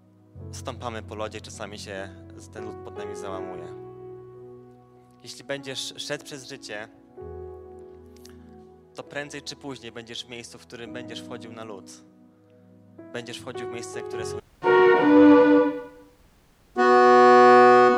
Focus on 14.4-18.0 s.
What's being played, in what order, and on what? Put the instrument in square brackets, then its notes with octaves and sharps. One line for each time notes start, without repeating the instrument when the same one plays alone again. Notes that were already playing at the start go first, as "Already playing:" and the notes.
[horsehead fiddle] F#4 A#4
D4 B4
[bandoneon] B3 F#4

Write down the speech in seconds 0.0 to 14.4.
stąpamy po lodzie, czasami się ten lód pod nami załamuje. Jeśli będziesz szedł przez życie to prędzej czy później będziesz w miejscu, w którym będziesz wchodził na lód. Będziesz wchodził w miejsca, które są